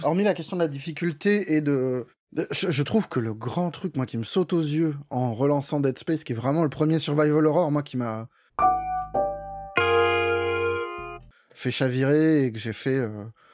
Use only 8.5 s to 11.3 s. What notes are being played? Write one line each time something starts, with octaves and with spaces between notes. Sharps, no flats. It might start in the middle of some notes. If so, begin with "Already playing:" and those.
G#1 F#5 D6
D5 G5
F#2 F4 G#4 A#4
E1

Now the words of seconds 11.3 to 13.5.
fait chavirer et que j'ai fait euh,